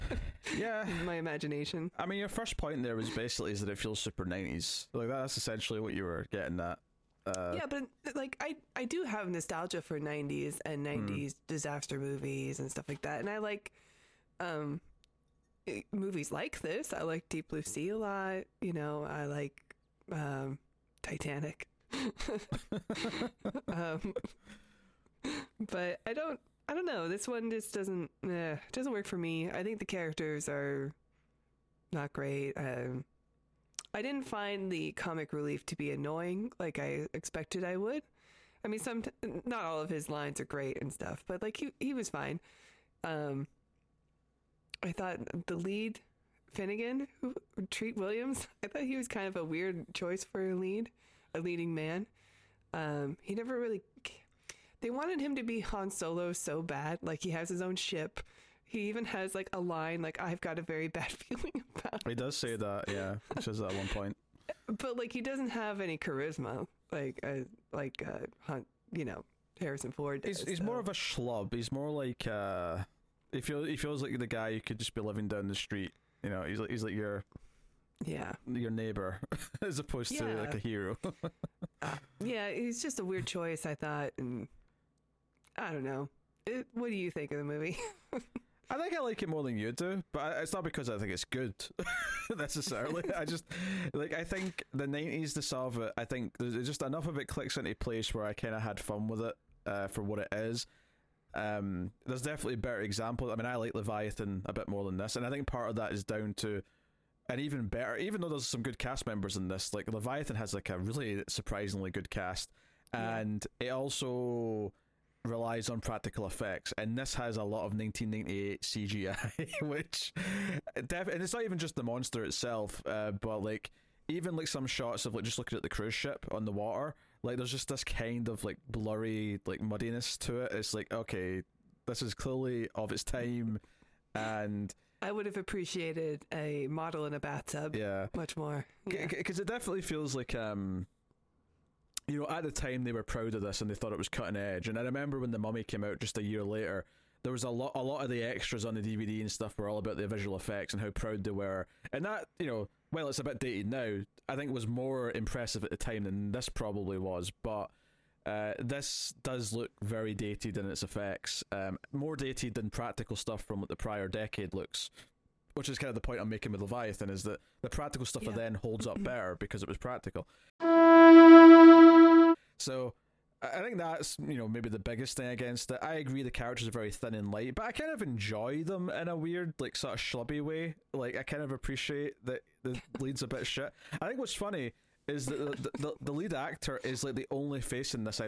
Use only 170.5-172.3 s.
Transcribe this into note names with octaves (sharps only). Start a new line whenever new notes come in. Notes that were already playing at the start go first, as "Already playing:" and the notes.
E4